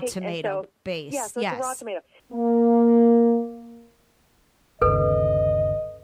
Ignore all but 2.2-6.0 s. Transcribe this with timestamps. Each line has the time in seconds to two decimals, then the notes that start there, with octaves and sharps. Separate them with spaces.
2.33 A#3
4.82 G1 D#2 C#3 A4 B4 D#5